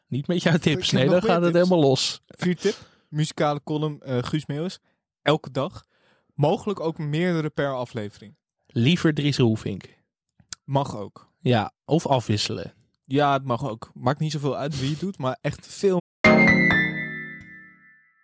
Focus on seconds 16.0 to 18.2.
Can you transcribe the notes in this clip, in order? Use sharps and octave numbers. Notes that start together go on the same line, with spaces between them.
D#3 F#3 A3 C4 D#4 C7
B6
A6